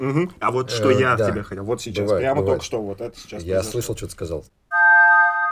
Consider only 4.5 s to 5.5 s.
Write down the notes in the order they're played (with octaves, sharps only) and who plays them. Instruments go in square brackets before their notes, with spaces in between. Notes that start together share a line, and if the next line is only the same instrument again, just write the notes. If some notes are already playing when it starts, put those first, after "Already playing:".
[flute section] F5 A5 D#6 G6